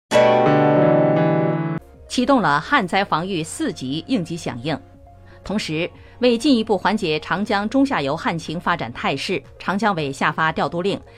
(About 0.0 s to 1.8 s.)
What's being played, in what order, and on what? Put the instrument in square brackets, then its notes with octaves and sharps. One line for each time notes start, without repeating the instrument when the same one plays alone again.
[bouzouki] B2 G3 D4 F#4 [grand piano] A3
[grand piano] D3
F#3
E3
E3